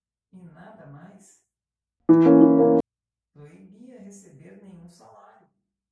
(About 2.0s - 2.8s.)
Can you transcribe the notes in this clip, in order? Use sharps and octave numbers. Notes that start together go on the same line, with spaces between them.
E3
A#3 C#4
E3
A#3 C#4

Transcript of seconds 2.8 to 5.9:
proibia receber nenhum salário